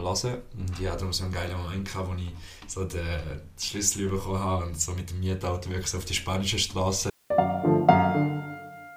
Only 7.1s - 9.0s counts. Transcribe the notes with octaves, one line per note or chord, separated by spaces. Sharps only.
D5
F#2 F5
D3 F3 A3
F#2 F5
D3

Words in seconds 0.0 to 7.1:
Lassen. Und ich hatte so einen geilen Moment gehabt, wo ich so den, Schlüssel bekommen habe und so mit dem Mietauto wirklich auf die spanische Straße.